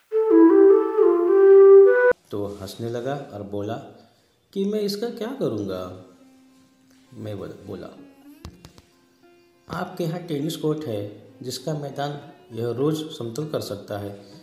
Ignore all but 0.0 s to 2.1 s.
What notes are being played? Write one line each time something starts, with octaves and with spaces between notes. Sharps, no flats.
A4
E4
G4
A4
G4
F4
G4
B4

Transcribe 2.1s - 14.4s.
तो हंसने लगा और बोला, कि मैं इसका क्या करूँगा? मैं बोला आपके यहाँ टेनिस कोर्ट है, जिसका मैदान यह रोज़ समतल कर सकता है।